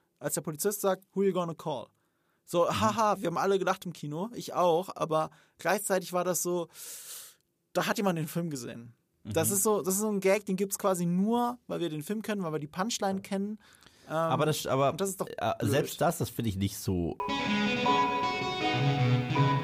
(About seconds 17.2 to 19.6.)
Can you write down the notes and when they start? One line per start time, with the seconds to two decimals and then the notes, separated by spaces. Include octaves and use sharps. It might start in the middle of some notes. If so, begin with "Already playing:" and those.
Already playing: G#4 C#5 G#5 B5
17.29 C#4
17.39 B3
17.47 G#3
17.66 B3
17.76 B3
17.85 C#4 G#4 D#5 F#5 B5
18.23 F#4
18.42 F#4
18.60 D#4 G#4 B4 D#5 F#5
18.73 B2
18.80 C#3
18.98 B2
19.30 D#3
19.35 C#3 G#4 B4 D#5 B5